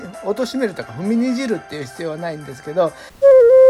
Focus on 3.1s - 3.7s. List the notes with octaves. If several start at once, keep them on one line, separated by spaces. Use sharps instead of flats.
C#5
C5
A#4
C5